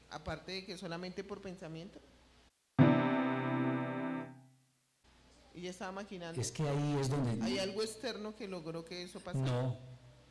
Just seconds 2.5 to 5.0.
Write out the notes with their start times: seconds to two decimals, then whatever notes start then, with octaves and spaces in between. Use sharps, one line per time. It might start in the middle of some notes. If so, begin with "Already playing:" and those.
2.79 C3 E3 B3 D4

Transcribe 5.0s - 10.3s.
Y ya estaba maquinando. Es que ahí es donde... ¿Hay algo externo que logró que eso pasara? No,